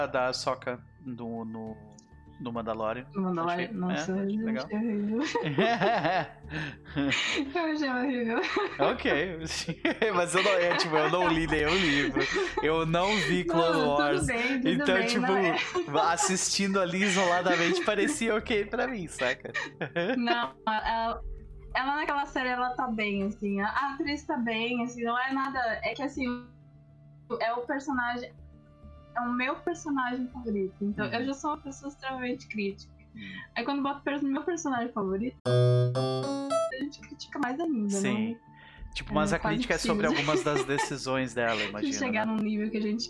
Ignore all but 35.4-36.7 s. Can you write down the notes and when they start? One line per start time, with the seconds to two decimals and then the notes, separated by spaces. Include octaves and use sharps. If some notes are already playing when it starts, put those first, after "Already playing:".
35.46 B2
35.95 C3
36.23 C#4
36.50 E5